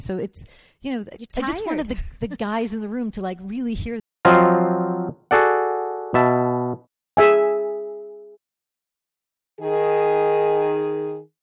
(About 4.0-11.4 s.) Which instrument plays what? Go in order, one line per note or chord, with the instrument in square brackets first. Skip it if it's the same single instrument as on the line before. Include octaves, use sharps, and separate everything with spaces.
[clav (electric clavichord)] F3 F#3 C4 F4 D#5 F5
F#4 G#4 A4 D5 F#5
B2 E5 A5
[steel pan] G#4 E5 G#5
[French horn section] D#3 G#4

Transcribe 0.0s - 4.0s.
So it's, you know, I just wanted the, the guys in the room to like really hear